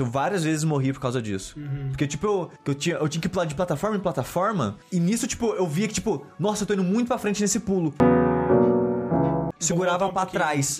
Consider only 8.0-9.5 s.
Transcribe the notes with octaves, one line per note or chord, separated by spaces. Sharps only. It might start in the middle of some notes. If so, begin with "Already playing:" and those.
Already playing: E2 C#3 F#3 B3
B2 F#3 A#3 D4
C#2 C#3 E3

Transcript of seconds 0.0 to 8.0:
Eu várias vezes morri por causa disso. Porque, tipo, eu, que eu, tinha, eu tinha que pular de plataforma em plataforma. E nisso, tipo, eu via que, tipo, nossa, eu tô indo muito pra frente nesse pulo.